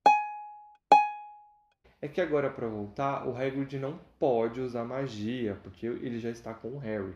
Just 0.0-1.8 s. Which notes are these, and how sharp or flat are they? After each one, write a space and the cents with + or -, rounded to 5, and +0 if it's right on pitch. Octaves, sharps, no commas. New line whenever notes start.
G#5 +15
G#5 +10